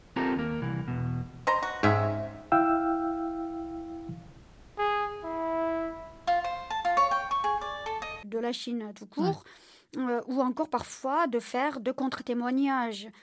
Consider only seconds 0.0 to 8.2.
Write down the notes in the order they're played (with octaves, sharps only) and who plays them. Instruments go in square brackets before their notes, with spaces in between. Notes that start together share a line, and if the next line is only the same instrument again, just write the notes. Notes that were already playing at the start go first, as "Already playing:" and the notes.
[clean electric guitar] C4 F4 G4 A4 A#4 A#5
D#2 A#3
C2 E3
E2 B2
[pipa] B2 C5 A#5
F#4
[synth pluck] G#2 [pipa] C3 C#4 E5
[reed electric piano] E4 F5 G5 E6
[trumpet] G#4
E4
[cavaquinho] F4
C5
A5
F4
C#5
G5
C#6
G#4
D5
A4
D#5